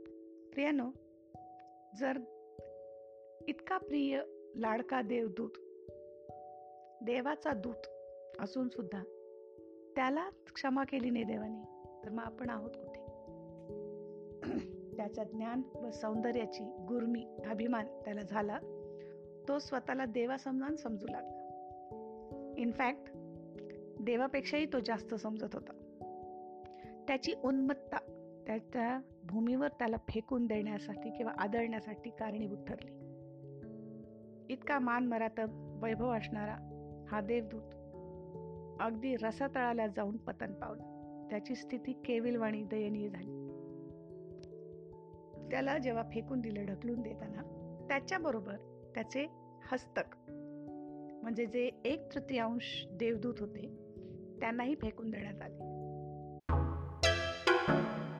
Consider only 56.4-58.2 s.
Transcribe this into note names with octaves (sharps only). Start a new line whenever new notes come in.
E2 C#3
F2 E5 D6 E6 G6 G#6
F4 F#4 B4 G5 G#5
D#3 F#3 A3 C#4